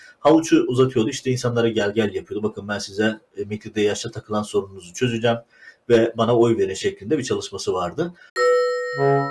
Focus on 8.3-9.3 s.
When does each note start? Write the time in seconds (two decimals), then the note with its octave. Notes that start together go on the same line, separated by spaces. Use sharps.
8.36 F#4 B4 E6 A#6
8.95 C#3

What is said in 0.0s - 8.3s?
Havuçu uzatıyordu işte insanlara gel gel yapıyordu. Bakın ben size emeklilikte yaşa takılan sorununuzu çözeceğim ve bana oy verin şeklinde bir çalışması vardı.